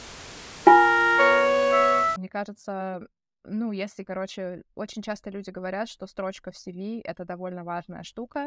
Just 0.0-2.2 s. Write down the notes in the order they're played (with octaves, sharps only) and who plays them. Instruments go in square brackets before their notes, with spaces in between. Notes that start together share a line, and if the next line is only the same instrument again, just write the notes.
[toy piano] F4 G#5 [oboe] A#4
[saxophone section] B3 C#5
[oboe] E5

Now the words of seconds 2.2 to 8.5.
Мне кажется, ну, если, короче, очень часто люди говорят, что строчка в CV— это довольно важная штука,